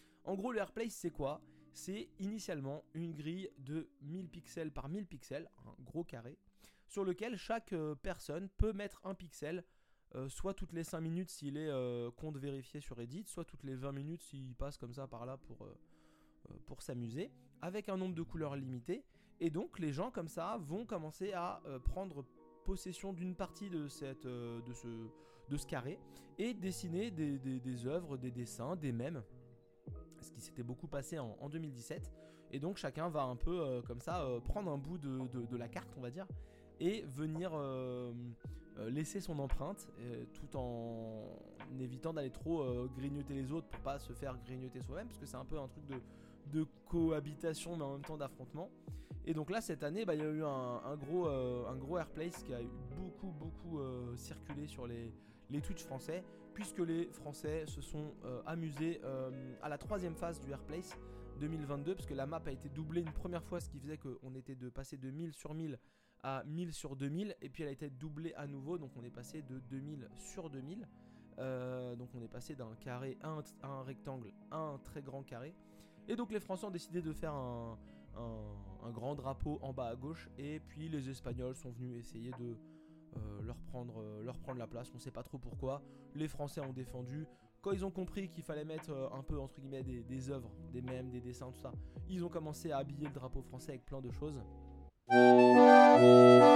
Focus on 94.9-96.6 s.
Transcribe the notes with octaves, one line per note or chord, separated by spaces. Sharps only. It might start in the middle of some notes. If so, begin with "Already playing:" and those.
B2 G5
A5
B3 D4
G5
B2 E5
B3 D4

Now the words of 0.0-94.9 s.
En gros, le AirPlace, c'est quoi? C'est initialement une grille de 1000 pixels par 1000 pixels, un gros carré, sur lequel chaque personne peut mettre un pixel, soit toutes les 5 minutes s'il est compte vérifié sur Reddit, soit toutes les 20 minutes s'il passe comme ça par là pour, s'amuser, avec un nombre de couleurs limité. Et donc les gens comme ça vont commencer à euh, prendre possession d'une partie de, euh, ce, carré et dessiner des, des, œuvres, des dessins, des mèmes. Ce qui s'était beaucoup passé en, 2017. Et donc chacun va un peu comme ça prendre un bout de, la carte, on va dire, et venir laisser son empreinte, tout en évitant d'aller trop grignoter les autres pour pas se faire grignoter soi-même, parce que c'est un peu un truc de, cohabitation mais en même temps d'affrontement. Et donc là cette année bah, il y a eu un, gros, euh, un gros Airplace qui a beaucoup beaucoup euh, circulé sur les, les Twitch français puisque les Français se sont euh, amusés à la troisième phase du Airplace 2022 parce que la map a été doublée une première fois ce qui faisait qu'on était de passer de 1000 sur 1000 à 1000 sur 2000 et puis elle a été doublée à nouveau donc on est passé de 2000 sur 2000 donc on est passé d'un carré à un rectangle à un très grand carré et donc les Français ont décidé de faire un, grand drapeau en bas à gauche. Et puis les Espagnols sont venus essayer de euh, leur, prendre, euh, leur prendre la place. On sait pas trop pourquoi. Les Français ont défendu. Quand ils ont compris qu'il fallait mettre euh, un peu entre guillemets des, des œuvres, des mèmes, des dessins, tout ça, ils ont commencé à habiller le drapeau français avec plein de choses.